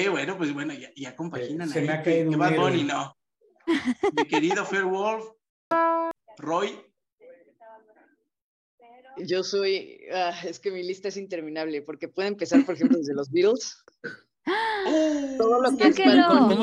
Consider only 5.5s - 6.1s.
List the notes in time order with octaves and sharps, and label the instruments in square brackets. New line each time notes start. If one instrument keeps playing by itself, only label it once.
[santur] E4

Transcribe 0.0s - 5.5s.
bueno, pues bueno, ya, ya compaginan Se ahí me ha caído que un Bad. Bunny no. Mi querido Fair Wolf,